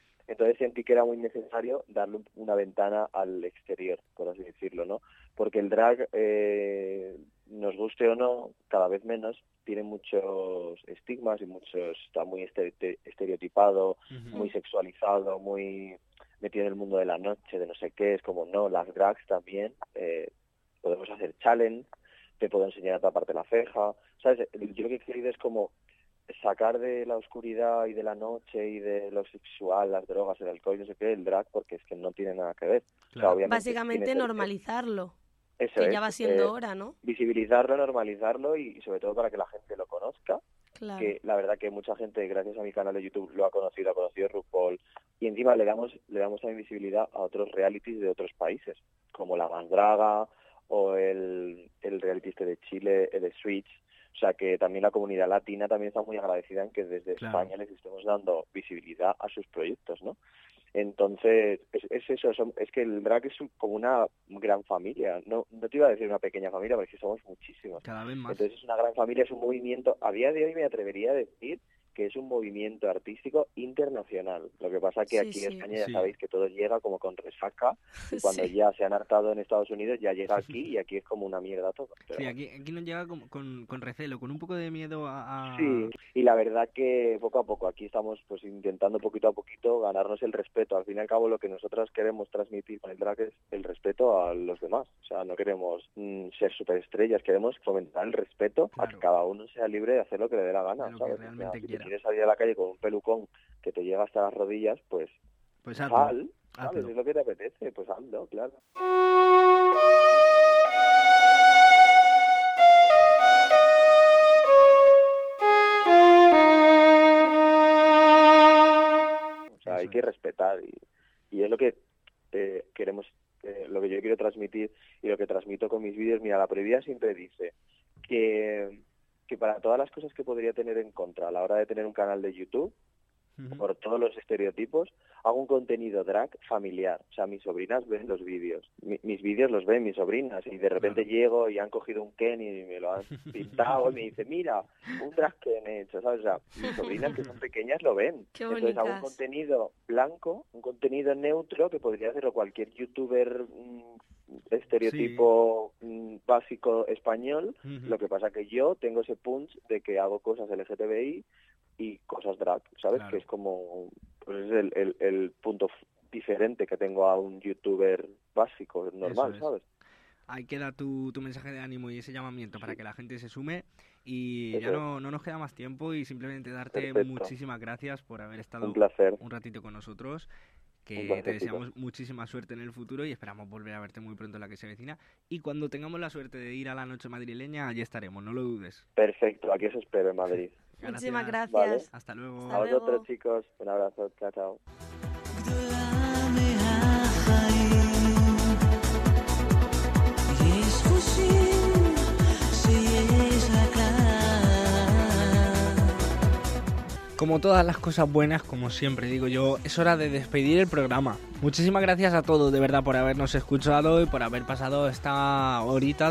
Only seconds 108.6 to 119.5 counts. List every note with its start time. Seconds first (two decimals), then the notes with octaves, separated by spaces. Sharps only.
108.81 F#4
109.76 D#5
110.70 F#5
112.58 F5
112.90 D#5
113.21 F#5
113.53 D#5
114.47 C#5
115.42 G#4
115.89 F4
116.36 D#4
117.31 D#4